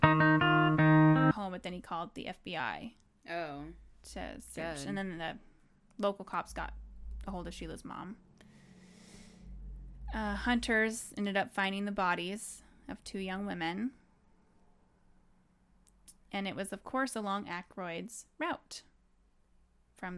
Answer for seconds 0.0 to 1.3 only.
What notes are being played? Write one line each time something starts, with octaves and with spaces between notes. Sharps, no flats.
D#3 D#4
D#4
D#3 F4
D#3 D#4
C4